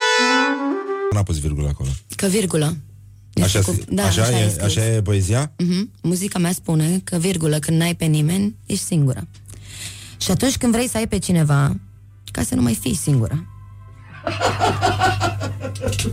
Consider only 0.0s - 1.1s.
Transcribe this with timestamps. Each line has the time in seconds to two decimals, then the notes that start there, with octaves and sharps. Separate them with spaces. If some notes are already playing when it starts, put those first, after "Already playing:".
Already playing: A4 B4
0.18 B3
0.29 C4
0.43 C#4
0.57 C#4
0.71 G4
0.86 G4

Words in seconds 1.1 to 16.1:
n-a pus virgulă acolo Că virgulă Așa, cu- da, așa, așa e e, scris. așa e poezia? Mhm. Muzica mea spune că, virgulă, când n-ai pe nimeni, ești singură. Și atunci când vrei să ai pe cineva, ca să nu mai fii singură.